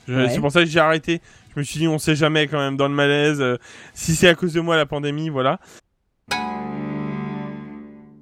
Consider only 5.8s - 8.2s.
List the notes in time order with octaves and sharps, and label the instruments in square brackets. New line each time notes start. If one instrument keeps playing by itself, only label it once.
[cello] D2 [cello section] D3 G3 [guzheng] F#5 G#5 B5